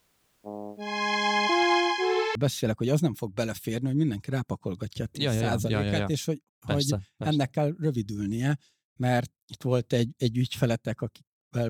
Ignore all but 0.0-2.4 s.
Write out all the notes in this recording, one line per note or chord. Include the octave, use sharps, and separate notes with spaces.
G#2
G#3 G#5 C6
F4
F#4 A4